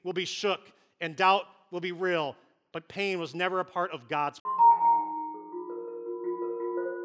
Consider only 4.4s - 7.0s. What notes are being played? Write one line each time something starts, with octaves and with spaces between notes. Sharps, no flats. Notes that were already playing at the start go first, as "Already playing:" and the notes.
G#4 C6
G#4 A#5
G#5
D#4 G5
D#4
D#4
G#4
F4
A#4
A#4
F4
F4
A#4
F4
C5